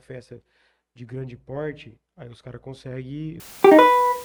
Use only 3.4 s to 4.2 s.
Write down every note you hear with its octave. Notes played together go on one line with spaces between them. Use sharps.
G4
D#4
B4